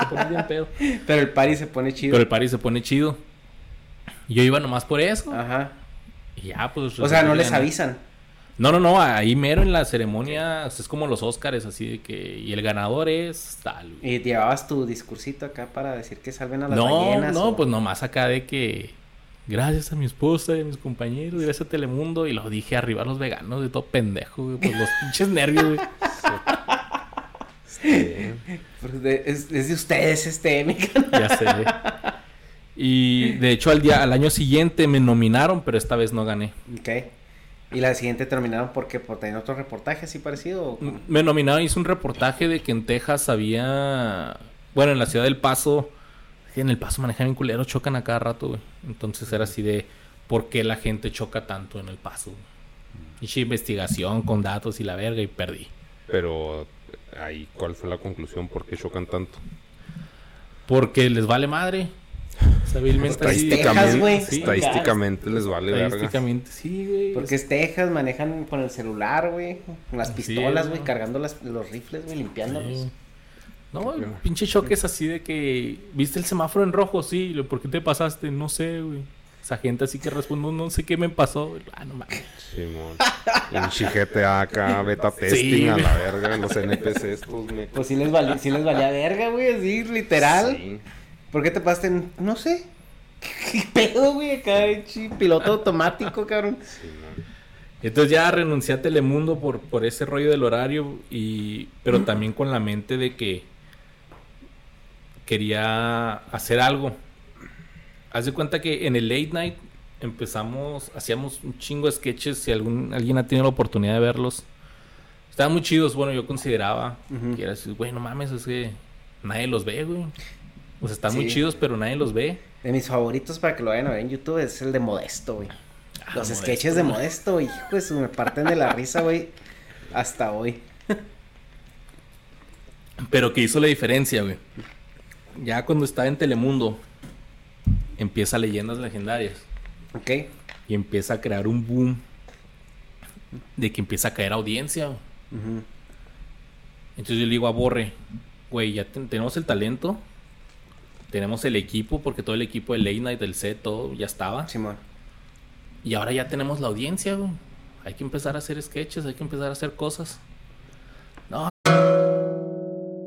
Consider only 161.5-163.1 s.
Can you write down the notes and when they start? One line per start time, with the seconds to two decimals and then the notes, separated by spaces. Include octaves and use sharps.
161.65 E3 F#3 F4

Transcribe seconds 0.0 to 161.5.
te pones bien pedo. Pero el party se pone chido. Pero el party se pone chido. Yo iba nomás por eso. Ajá. Y ya, pues. O sea, no les gané. avisan. No, no, no, ahí mero en la ceremonia, es como los Óscares, así de que. Y el ganador es tal. güey. Y llevabas tu discursito acá para decir que salven a las No, ballenas. no, o- pues nomás acá de que. Gracias a mi esposa y a mis compañeros, gracias a Telemundo. Y lo dije arriba a los veganos, de todo pendejo, güey. Pues los pinches nervios, güey. De- es, es de ustedes este Emmy. Ya sé. Y de hecho, al, día, al año siguiente me nominaron, pero esta vez no gané. ok. Y la siguiente terminaron porque por tener otro reportaje así parecido. Me nominaron, hice un reportaje de que en Texas había. Bueno, en la ciudad del Paso. En el Paso manejan bien culero, chocan a cada rato, güey. Entonces era así de. ¿Por qué la gente choca tanto en el Paso? Hice investigación con datos y la verga y perdí. Pero ahí, ¿cuál fue la conclusión? ¿Por qué chocan tanto? Porque les vale madre. Sabilmente güey. Sí, Estadísticamente les vale verga. Estadísticamente, sí, güey. Porque es Texas, manejan con el celular, güey. Con las pistolas, güey. ¿no? Cargando las, los rifles, güey. Limpiándolos. Sí. No, el pinche choque es así de que. ¿Viste el semáforo en rojo? Sí. Lo, ¿Por qué te pasaste? No sé, güey. Esa gente así que responde, no, sé qué me pasó. Ah, no mames. Simón. Un chijete acá, beta testing a la verga, los NPCs estos, me... Pues sí les, valía, sí les valía verga, güey. Así, literal. Sí. ¿Por qué te pasaste? en- No sé. ¿Qué pedo, güey? Acá, piloto automático, cabrón. Entonces ya renuncié a Telemundo por, por ese rollo del horario, y, pero también con la mente de que quería hacer algo. Haz de cuenta que en el late night empezamos, hacíamos un chingo de sketches, si algún, alguien ha tenido la oportunidad de verlos. Estaban muy chidos, bueno, yo consideraba que era así, güey, no mames, es que nadie los ve, güey. O sea, están muy chidos, pero nadie los ve. De mis favoritos para que lo vayan a ver en YouTube es el de Modesto, güey. Ah, Los Modesto, sketches de güey. Modesto, hijo de su, me parten de la risa, güey. Hasta hoy. Pero que hizo la diferencia, güey. Ya cuando estaba en Telemundo, empieza Leyendas Legendarias. ¿Ok? Y empieza a crear un boom de que empieza a caer audiencia. güey. Ujú. Entonces yo le digo a Borre, güey, ya ten- tenemos el talento, tenemos el equipo, porque todo el equipo de Late Night, del set, todo ya estaba. Simón. Y ahora ya tenemos la audiencia, güey. Hay que empezar a hacer sketches, hay que empezar a hacer cosas. No,